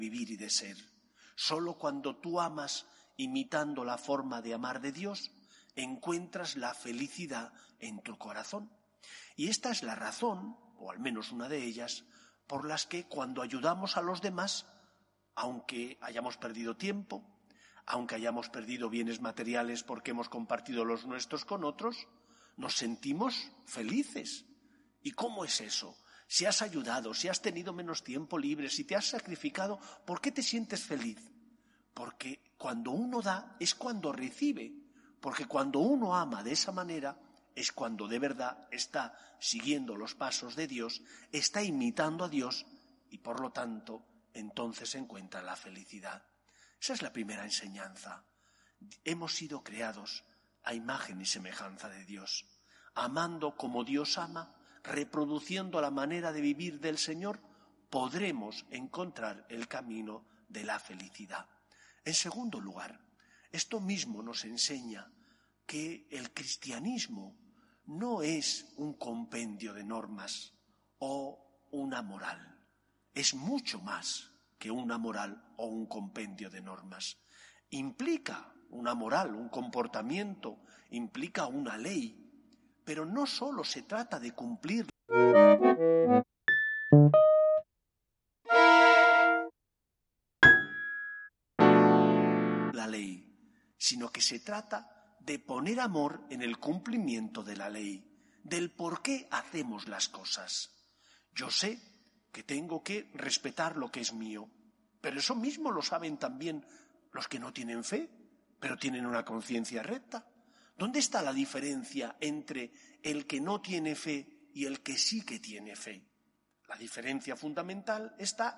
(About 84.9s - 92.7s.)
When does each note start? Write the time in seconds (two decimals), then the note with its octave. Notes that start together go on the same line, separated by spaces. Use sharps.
85.11 B2 A#4
85.33 G#3 D#4 D5 D#5
85.61 A3 B3 C4 F#4
85.75 E3
86.05 A2 B3
86.48 A6
86.93 D3
87.14 D#5
88.50 E4 A#4 F5
90.43 G#6
91.59 B2 F3 A3 D4 F#4